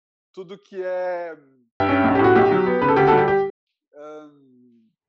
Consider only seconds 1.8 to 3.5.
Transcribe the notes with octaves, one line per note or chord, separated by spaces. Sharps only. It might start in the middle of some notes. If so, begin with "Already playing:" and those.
Already playing: G2 E5 G5
C#4
B1
A2 G4
F#4
B1 G4
F#3
B3
C#3 B4
A4
D2 G4
G3 F#4 A4
G4
G4